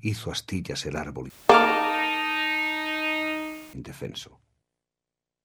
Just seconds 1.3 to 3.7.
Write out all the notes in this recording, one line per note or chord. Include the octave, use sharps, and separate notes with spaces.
A#3 D#4 A5 D6 F6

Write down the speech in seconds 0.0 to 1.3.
hizo astillas el árbol